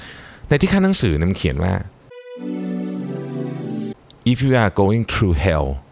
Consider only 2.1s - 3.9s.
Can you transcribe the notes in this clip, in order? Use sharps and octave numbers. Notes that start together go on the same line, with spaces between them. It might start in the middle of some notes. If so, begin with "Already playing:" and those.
Already playing: B4
F#3 B3 D4 A4
C#3 E3 B3 E4 G4
F#4
B2 A3 D4 G4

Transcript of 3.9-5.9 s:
if you are going through hell